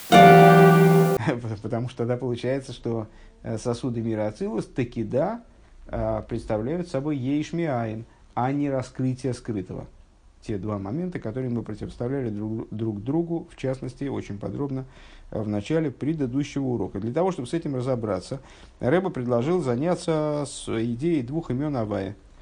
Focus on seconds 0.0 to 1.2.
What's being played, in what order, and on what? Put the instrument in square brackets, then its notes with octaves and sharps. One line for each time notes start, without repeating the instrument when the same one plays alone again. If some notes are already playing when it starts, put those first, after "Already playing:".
[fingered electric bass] E3 F#3 [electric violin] G4 [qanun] D5 F#5 [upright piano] F5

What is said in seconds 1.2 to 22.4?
Потому что тогда получается, что сосуды мира Ацилус таки да представляют собой ейш ми айн– а не раскрытие скрытого. Те два момента, которые мы противоставляли друг, друг другу, в частности, очень подробно э, в начале предыдущего урока. Для того, чтобы с этим разобраться, Рэба предложил заняться с идеей двух имен Авая.